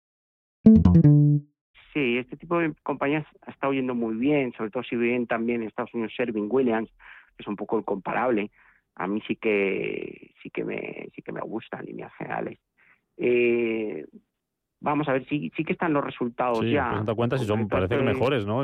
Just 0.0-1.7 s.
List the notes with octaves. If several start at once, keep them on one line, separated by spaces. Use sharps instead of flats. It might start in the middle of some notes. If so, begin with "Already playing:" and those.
A3
E2
F2
E3
D3